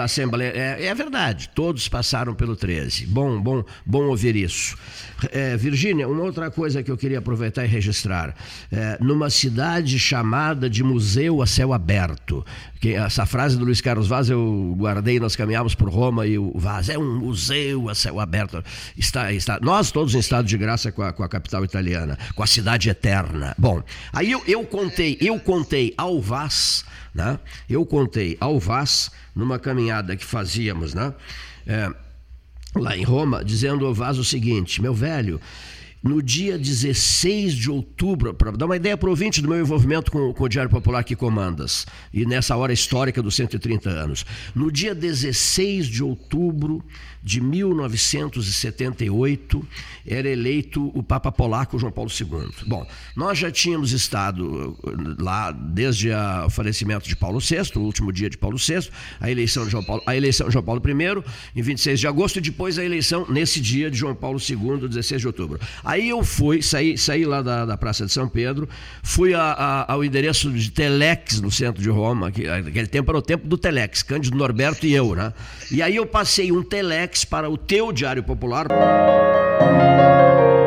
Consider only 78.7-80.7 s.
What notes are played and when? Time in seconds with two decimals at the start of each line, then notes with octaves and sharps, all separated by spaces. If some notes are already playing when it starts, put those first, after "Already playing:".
Already playing: F2 D#3 G#3 C5 C#5 F5
78.81 D#5
79.08 C#5
79.34 D#5
79.59 F2 C#3 F3 D#5
79.80 F5
79.98 C#5
80.19 C5
80.38 A#4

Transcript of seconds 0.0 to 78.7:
Assembleia. É, é, verdade, todos passaram pelo 13. Bom, bom, bom ouvir isso. É, Virgínia, uma outra coisa que eu queria aproveitar e registrar. É, numa cidade chamada de Museu a Céu Aberto. Que, essa frase do Luiz Carlos Vaz eu guardei, nós caminhamos por Roma e o Vaz é um museu a céu aberto. Está, está, nós todos em estado de graça com a, com a capital italiana, com a cidade eterna. Bom, aí eu, eu contei, eu contei ao Vaz, né? Eu contei ao Vaz numa caminhada que fazíamos, né? É, lá em Roma, dizendo ao Vaz o seguinte: meu velho, no dia 16 de outubro, para dar uma ideia para ouvinte do meu envolvimento com, com, o Diário Popular que comandas, e nessa hora histórica dos 130 anos. No dia 16 de outubro de 1978, era eleito o Papa Polaco João Paulo II. Bom, nós já tínhamos estado uh, lá desde o falecimento de Paulo VI, o último dia de Paulo VI, a eleição de João Paulo, a eleição de João Paulo I, em 26 de agosto, e depois a eleição nesse dia de João Paulo II, 16 de outubro. Aí eu fui, saí, saí lá da, da Praça de São Pedro, fui a, a, ao endereço de Telex, no centro de Roma, que aquele tempo era o tempo do Telex, Cândido Norberto e eu, né? E aí eu passei um Telex para o teu Diário Popular,